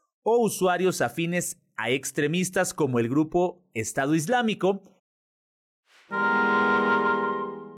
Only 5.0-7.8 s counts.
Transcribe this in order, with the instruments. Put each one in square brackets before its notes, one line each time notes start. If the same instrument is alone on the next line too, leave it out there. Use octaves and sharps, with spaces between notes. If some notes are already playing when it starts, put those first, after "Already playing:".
[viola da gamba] E3 G#3 B3 [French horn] G3 [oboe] A#4 [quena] C6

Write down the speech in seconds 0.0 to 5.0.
o usuarios afines a extremistas como el grupo Estado Islámico,